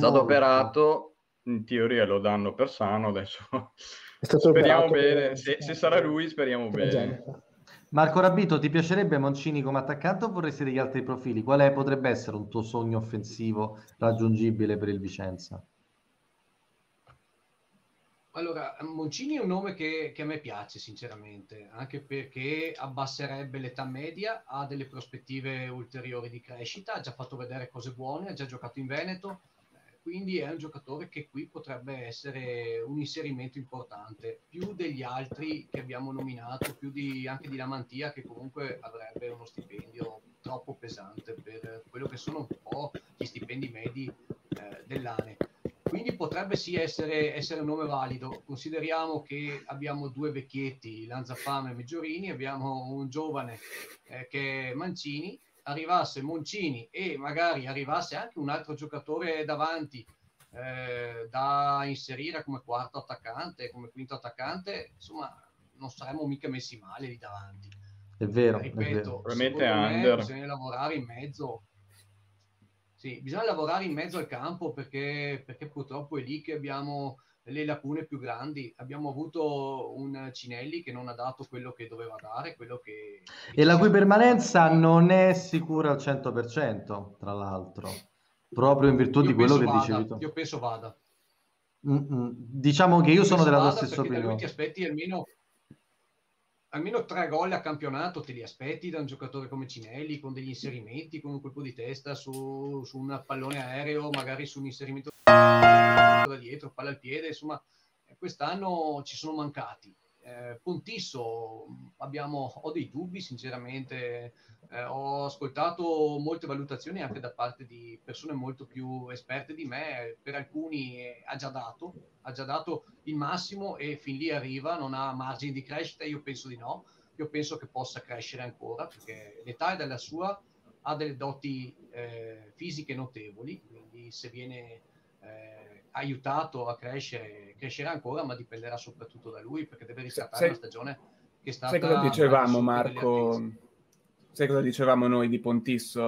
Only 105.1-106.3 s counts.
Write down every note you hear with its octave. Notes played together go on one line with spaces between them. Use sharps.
A#2 D#5
F5
F5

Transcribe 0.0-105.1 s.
stato operato, in teoria lo danno per sano, adesso speriamo bene, se, se, sarà lui speriamo bene. Marco Rabito, ti piacerebbe Moncini come attaccante o vorresti degli altri profili? Quale potrebbe essere un tuo sogno offensivo raggiungibile per il Vicenza? Allora, Moncini è un nome che, che, a me piace sinceramente, anche perché abbasserebbe l'età media, ha delle prospettive ulteriori di crescita, ha già fatto vedere cose buone, ha già giocato in Veneto, quindi è un giocatore che qui potrebbe essere un inserimento importante, più degli altri che abbiamo nominato, più di, anche di Lamantia che comunque avrebbe uno stipendio troppo pesante per quello che sono un po' gli stipendi medi eh, dell'ANE. Quindi potrebbe sì essere, essere, un nome valido. Consideriamo che abbiamo due vecchietti, Lanzafame e Meggiorini, abbiamo un giovane eh, che è Mancini, arrivasse Moncini e magari arrivasse anche un altro giocatore davanti eh, da inserire come quarto attaccante, come quinto attaccante, insomma, non saremmo mica messi male lì davanti. È vero, ripeto, è vero. bisogna lavorare in mezzo. Sì, bisogna lavorare in mezzo al campo perché, perché purtroppo è lì che abbiamo le lacune più grandi. Abbiamo avuto un Cinelli che non ha dato quello che doveva dare, quello che... E la cui permanenza non è sicura al 100%, tra l'altro, proprio in virtù io di quello che vada, dicevi tu. Io penso vada. Mm-mm. Diciamo che io, io sono della tua stessa opinione. ti aspetti almeno almeno tre gol a campionato te li aspetti da un giocatore come Cinelli con degli inserimenti, con un colpo di testa su, su un pallone aereo, magari su un inserimento